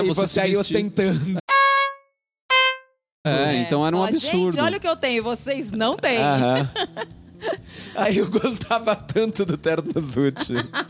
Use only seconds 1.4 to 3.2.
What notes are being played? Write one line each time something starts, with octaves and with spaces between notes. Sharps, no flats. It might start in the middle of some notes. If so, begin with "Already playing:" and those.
C#5
C5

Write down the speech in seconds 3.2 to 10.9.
É, então era um absurdo. Gente, olha o que eu tenho, vocês não têm. Aham. Aí eu gostava tanto do Terno Zucci.